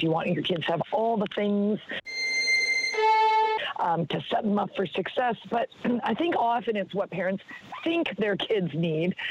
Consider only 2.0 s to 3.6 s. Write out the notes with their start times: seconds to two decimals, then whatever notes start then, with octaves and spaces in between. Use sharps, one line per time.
2.12 C7
2.97 A4